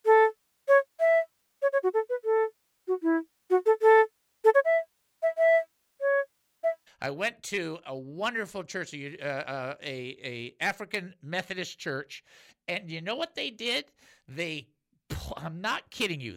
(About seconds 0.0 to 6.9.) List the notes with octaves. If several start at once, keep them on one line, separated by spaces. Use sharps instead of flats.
A4
C#5
E5
C#5
C#5
F#4
A4
B4
A4
F#4
E4
F#4
A4
A4
A4
C#5
E5
E5
E5
C#5
E5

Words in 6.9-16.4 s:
I went to a wonderful church uh, uh, a a African Methodist church, and you know what they did? They I'm not kidding you.